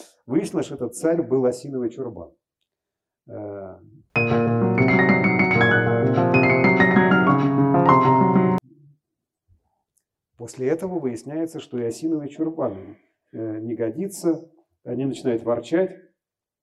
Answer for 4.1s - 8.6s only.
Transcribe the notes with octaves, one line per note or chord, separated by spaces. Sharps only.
A#2 D#7
A#2
A#2
F#3
C3 C#7
C7
F#3
A#6
F#3 C7
F#3 C#7
F#3 C#7
A#2 C#7
G#6
A#2 F#6
A#2
C3
F3
C3 D#7
C7
C3 C#7
F#3 C7
F#3 A#6
A#6
F#3 G#6
F#3 F6
C#3 C#6
C#3
C#3
F3
A#5
C3 C6
C3 A#5
F#3
F#3